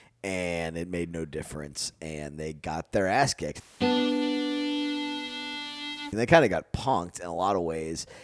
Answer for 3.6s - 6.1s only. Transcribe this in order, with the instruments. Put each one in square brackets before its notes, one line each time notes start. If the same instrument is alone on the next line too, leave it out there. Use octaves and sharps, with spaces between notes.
[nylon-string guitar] B3 [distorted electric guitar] D4 A5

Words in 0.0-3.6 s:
And it made no difference. And they got their ass kicked.